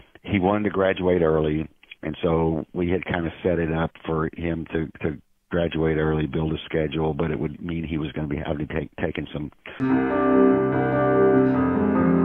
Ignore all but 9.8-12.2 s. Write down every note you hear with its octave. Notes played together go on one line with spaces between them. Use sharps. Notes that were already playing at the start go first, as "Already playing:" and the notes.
Already playing: C3
C2
D4
G3
C3
C2
D4
G3
C3
F2
G#3
F3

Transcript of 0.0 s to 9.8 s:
he wanted to graduate early, and so we had kind of set it up for him to to graduate early, build a schedule, but it would mean he was going to be having to take taking some